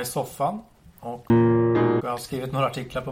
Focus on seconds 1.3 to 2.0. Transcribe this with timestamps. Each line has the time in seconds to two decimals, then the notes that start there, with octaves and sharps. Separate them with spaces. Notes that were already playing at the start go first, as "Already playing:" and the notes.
Already playing: E2 A#2 C#3 C#4
1.75 B2 G#3 D#4 G#4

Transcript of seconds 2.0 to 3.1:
har skrivit några artiklar på